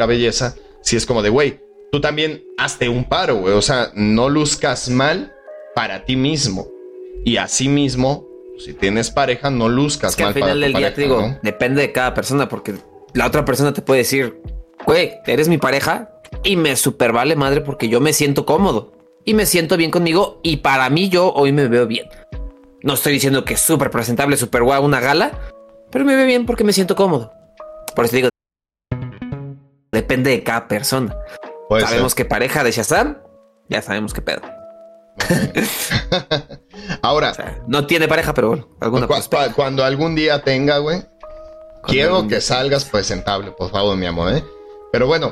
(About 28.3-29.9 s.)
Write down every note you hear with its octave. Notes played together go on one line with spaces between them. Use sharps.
B2
B2
G2
B3
C#3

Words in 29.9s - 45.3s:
depende de cada persona. sabemos que pareja de Shazam, ya sabemos qué pedo. Ahora, no tiene pareja, pero bueno, alguna cuando algún día tenga, güey, quiero que salgas presentable, por favor, mi amor, ¿eh? Pero bueno.